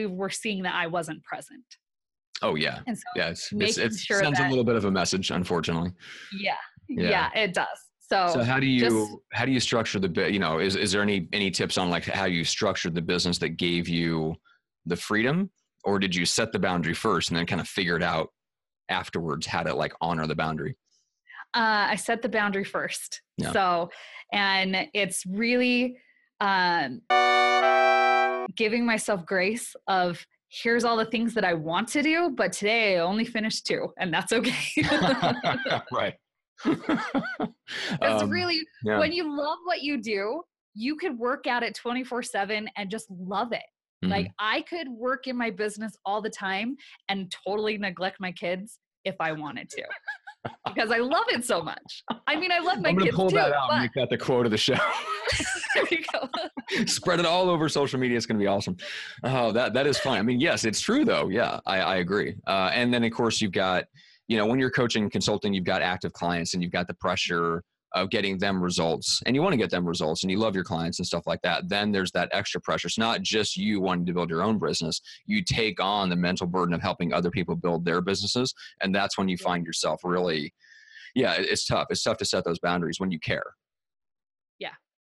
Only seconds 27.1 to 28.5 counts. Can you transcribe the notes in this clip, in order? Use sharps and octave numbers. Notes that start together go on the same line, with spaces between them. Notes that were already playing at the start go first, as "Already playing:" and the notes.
Already playing: B3 F#4 D5 F#5
E5 G5